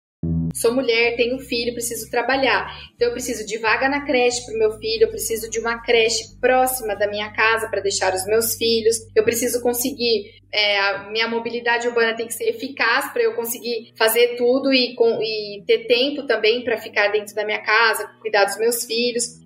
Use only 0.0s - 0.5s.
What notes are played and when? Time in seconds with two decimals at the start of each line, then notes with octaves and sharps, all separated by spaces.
0.23 E2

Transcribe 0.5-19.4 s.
sou mulher, tenho filho, preciso trabalhar, então eu preciso de vaga na creche para o meu filho, eu preciso de uma creche próxima da minha casa para deixar os meus filhos, eu preciso conseguir é, a minha mobilidade urbana tem que ser eficaz para eu conseguir fazer tudo e, com, e ter tempo também para ficar dentro da minha casa, cuidar dos meus filhos.